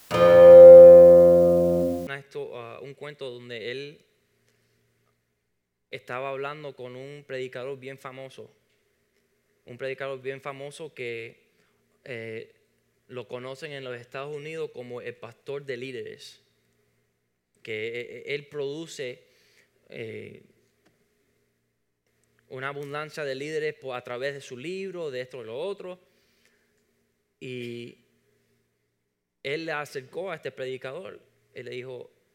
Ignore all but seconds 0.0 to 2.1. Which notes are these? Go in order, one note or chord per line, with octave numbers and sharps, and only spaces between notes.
F2 F3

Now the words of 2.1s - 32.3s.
ah, un cuento donde él estaba hablando con un predicador bien famoso, un predicador bien famoso que eh, lo conocen en los Estados Unidos como el pastor de líderes, que eh, él produce eh, una abundancia de líderes a través de su libro, de esto y lo otro, y él le acercó a este predicador y le dijo,